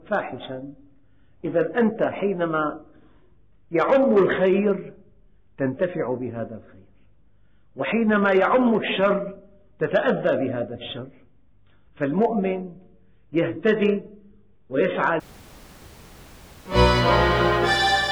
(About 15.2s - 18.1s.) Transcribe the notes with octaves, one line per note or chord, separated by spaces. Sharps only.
B1 F#3 B4 D5
F3 G#3
D5 G5 A6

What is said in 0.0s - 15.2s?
فاحشا. إذا أنت حينما يعم الخير تنتفع بهذا الخير. وحينما يعم الشر تتأذى بهذا الشر. فالمؤمن يهتدي ويسعى